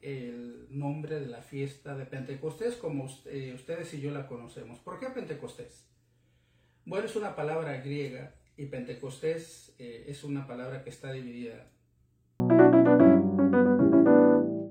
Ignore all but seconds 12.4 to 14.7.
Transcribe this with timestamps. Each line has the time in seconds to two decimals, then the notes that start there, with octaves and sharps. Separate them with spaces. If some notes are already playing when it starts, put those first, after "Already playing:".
Already playing: B2 F#3
12.50 E4
12.58 D4 F#4
12.73 C#4 E4
12.85 B3 D4
12.99 G2 F#3 C#4 E4
13.39 C#4
13.53 B3
13.65 B3
13.79 A2 E3 G3 C#4
13.92 C#4 E4
14.06 B3 D4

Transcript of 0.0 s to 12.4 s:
el nombre de la fiesta de Pentecostés, como eh, ustedes y yo la conocemos. ¿Por qué Pentecostés? Bueno, es una palabra griega y Pentecostés eh, es una palabra que está dividida